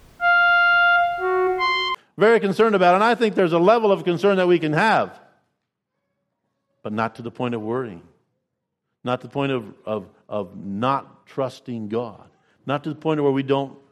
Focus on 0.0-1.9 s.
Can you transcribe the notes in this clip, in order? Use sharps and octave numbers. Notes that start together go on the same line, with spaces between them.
F5
F#4
C6